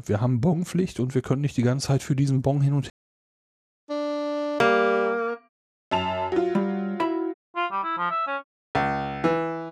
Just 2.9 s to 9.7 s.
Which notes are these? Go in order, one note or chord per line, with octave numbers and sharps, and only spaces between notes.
D4
G3 A#3
F#2 A5 F7
F#3 F4
G3
E4 E5 B5
F4
G3
E4
F3
E5
C#4
C#2
E3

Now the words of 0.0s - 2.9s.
Wir haben Bonpflicht und wir können nicht die ganze Zeit für diesen Bon hin und